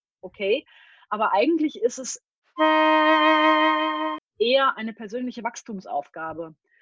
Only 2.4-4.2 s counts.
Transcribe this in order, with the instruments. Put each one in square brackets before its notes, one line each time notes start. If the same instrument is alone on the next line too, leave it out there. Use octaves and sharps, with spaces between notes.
[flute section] D#4 C6